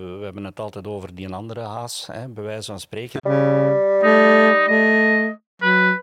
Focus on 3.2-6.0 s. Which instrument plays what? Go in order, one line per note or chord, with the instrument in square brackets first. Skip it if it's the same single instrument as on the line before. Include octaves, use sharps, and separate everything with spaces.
[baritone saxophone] C#3 [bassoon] G3
[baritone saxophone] A3 [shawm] D#4
[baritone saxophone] A3 [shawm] D#5
[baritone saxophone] F#3 [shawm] B4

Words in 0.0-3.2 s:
we hebben het altijd over die andere haas, hè, bij wijze van spreken.